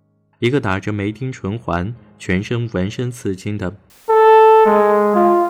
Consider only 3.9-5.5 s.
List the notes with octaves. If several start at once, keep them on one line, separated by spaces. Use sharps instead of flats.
A4
G#3
F4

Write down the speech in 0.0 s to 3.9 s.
一个打着梅丁唇环、全身纹身刺青的。